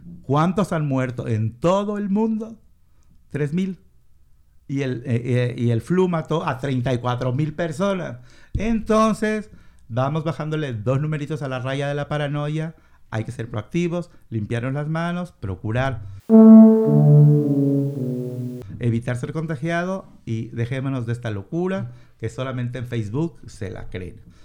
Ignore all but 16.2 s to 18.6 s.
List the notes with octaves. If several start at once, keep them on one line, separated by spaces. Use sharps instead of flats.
A3
D3
C#3
B2